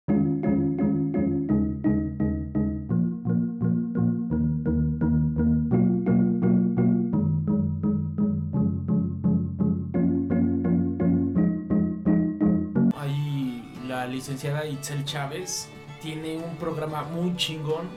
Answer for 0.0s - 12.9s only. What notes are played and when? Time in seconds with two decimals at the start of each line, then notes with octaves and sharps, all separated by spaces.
0.08 F2 D#3 G#3 C#4 F4
0.43 F2 D#3 G#3 C#4 F4
0.79 F2 D#3 G#3 C#4 F4
1.14 F2 D#3 G#3 C#4 F4
1.49 D#2 C#3 G#3 D#4
1.84 D#2 C#3 G#3 D#4
2.20 D#2 C#3 G#3 D#4
2.55 D#2 C#3 G#3 D#4
2.89 A#2 F3 A#3
3.25 A#2 F3 A#3
3.61 A#2 F3 A#3
3.95 A#2 F3 A#3
4.30 D#2 D#3 A#3
4.66 D#2 D#3 A#3
5.01 D#2 D#3 A#3
5.36 D#2 D#3 A#3
5.71 B2 F#3 A#3 F4
6.06 B2 F#3 A#3 F4
6.42 B2 F#3 A#3 F4
6.77 B2 F#3 A#3 F4
7.13 F#2 D#3 G#3
7.48 F#2 D#3 G#3
7.83 F#2 D#3 G#3
8.18 F#2 D#3 G#3
8.53 F#2 C#3 F3 G#3
8.88 F#2 C#3 F3 G#3
9.24 F#2 C#3 F3 G#3
9.59 F#2 C#3 F3 G#3
9.94 F#2 F3 A#3 C#4 F4
10.30 F#2 F3 A#3 C#4 F4
10.64 F#2 F3 A#3 C#4 F4
11.00 F#2 F3 A#3 C#4 F4
11.35 F2 F3 G#3 D#4
11.70 F2 F3 G#3 D#4
12.05 F2 F3 G#3 D#4
12.41 F2 F3 G#3 D#4
12.75 C#3 F#3 A#3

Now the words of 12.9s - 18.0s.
hay la licenciada Itzel Chávez. Tiene un programa muy chingón